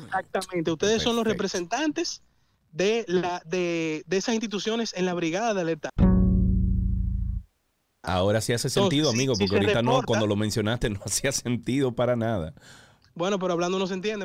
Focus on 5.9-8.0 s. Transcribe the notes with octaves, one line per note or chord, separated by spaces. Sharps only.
E1 A1 F#3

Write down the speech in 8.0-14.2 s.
Ahora sí hace sentido, amigo, si porque ahorita no, cuando lo mencionaste no hacía sentido para nada. Bueno, pero hablando no se entiende.